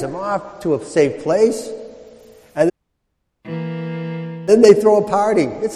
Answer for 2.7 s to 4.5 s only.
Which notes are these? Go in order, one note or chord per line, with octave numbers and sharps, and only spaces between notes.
E3 A#3